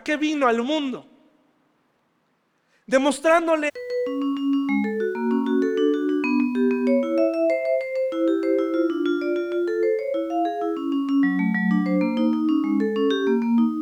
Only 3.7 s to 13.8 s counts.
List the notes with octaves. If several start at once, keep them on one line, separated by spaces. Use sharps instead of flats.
B4
B4
C#4
C#4
C#4
C#4
G#3
A4
F#4
A#3
C#4
F#4
A4
D4
F#4
D4
B3
B3
G4
B3
C#5
E4
E5
E5
C5
C5
C5
C5
E4
G4
C5
E4
F4
D4
F4
D5
F4
F4
A4
C5
C#5
E4
F5
G#4
E4
C#4
C#4
C#4
F#3
A3
F#3
D4
C5
A#3
D#4
D#4
C#4
G#3
A4
C#4
G4
A#3
A#3
D#4